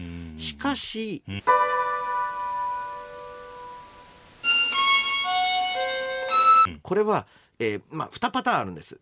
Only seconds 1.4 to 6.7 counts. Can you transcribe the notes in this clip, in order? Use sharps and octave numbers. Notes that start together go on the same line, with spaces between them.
B4 D5 B5
F6
C#6
F#5
C5
E6